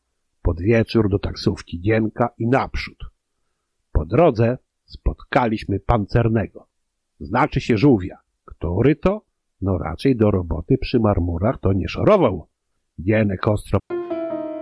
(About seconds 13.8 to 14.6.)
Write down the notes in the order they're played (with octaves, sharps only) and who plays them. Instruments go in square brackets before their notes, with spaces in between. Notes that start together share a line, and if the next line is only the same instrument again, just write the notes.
[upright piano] F4
E4
D#4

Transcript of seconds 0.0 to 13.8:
Pod wieczór do taksówki Gienka i naprzód. Po drodze spotkaliśmy pancernego. Znaczy się żółwia. Który to? No raczej do roboty przy marmurach to nie szorował. Gienek ostro